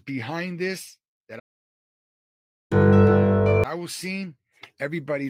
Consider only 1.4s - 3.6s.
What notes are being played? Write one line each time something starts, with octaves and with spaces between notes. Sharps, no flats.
G1
E5
G1
D5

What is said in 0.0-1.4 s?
behind this that